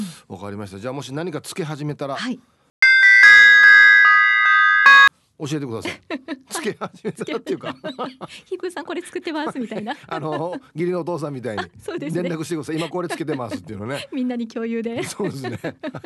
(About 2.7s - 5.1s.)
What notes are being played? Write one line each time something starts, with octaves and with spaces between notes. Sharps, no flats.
G6 C7
B6
D#6 G#6
G6 G#6
D#6
G6
C#6 G#6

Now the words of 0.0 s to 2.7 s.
わかりました。じゃあもし何かつけ始めたらはい。